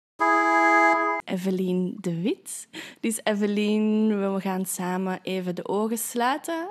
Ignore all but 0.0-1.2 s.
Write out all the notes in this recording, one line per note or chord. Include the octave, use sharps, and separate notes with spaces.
E4 G#4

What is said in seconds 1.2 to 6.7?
Evelien de Wit. Dus Evelien, we gaan samen even de ogen sluiten.